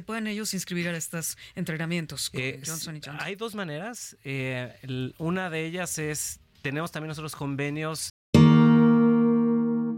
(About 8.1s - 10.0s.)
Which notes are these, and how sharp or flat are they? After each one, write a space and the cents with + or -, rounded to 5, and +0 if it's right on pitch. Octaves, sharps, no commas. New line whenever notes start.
D#3 +15 A#3 +0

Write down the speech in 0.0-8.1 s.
puedan ellos inscribir a estos entrenamientos con Johnson y Johnson? Hay dos maneras. El, una de ellas es, tenemos también nosotros convenios